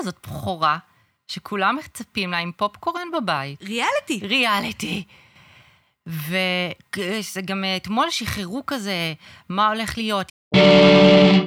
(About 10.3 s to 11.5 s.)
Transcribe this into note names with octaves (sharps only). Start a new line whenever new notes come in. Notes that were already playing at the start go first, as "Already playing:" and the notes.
D3 F#3 G3